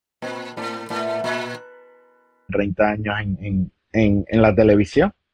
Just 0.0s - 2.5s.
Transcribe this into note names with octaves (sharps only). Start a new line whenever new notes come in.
A#2 C4 D4
A2 A#3 C4
A2 A3 B3
A#2